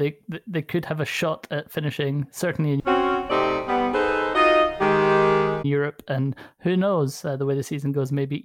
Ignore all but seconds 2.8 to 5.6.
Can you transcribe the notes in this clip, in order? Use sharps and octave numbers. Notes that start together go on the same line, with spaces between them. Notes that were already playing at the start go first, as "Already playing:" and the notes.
C4 C#4 F#4
C3 A3 C4 D#4 G4 D5
G3 B3
D#4 G#4 A4 B4 C5
D#4 F4 F#4 D#5
D#3 G#3 G4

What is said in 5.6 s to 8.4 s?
Europe, and who knows uh, the way the season goes, maybe